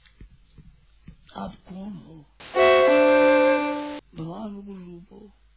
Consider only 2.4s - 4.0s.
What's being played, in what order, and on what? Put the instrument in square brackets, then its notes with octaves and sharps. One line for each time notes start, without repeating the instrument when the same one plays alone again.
[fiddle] F#4 E5 [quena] C5
[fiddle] D4